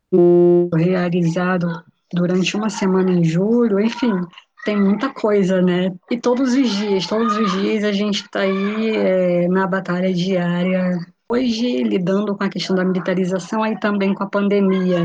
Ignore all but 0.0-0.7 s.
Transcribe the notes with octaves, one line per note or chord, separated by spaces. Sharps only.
F#3
F3